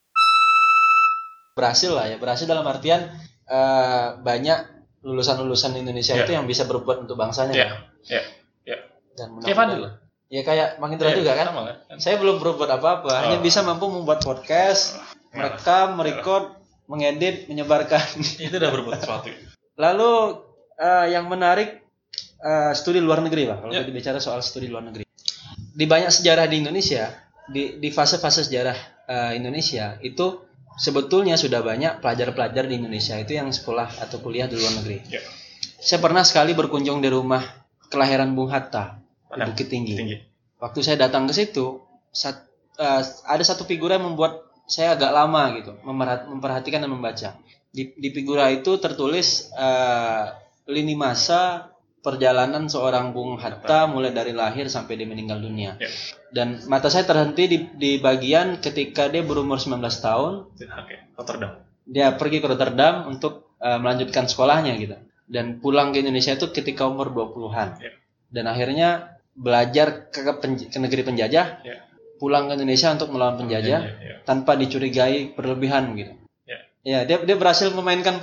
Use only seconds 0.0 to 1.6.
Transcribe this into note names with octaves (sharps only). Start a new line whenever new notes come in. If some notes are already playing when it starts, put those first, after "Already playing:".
E6